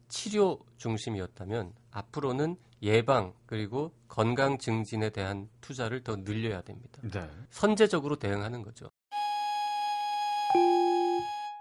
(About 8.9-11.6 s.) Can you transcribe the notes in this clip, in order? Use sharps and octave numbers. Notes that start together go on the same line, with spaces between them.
G#5
F4 G5